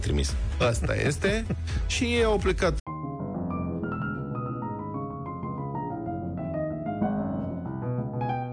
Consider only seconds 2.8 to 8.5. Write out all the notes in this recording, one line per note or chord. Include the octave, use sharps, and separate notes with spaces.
D#2 C6
C#3
G1
F2
F1 D6
E2
E1 F6
E6
D2 F6
C#2
B2 D#6
A1 E6
G#2 A#5
D#2 B5
C#3 C#6
F1 C#6
F2 C6
C#2 C6
C#3 B5
A#1 A#5
A2 F5
F#1 F5
F2
D#2 E5
D#3 D#5
A#1 E5
G#2 F5
G#1 F#5
F#2
F1
F2
C2
B2
C#2
B2
G#5
G5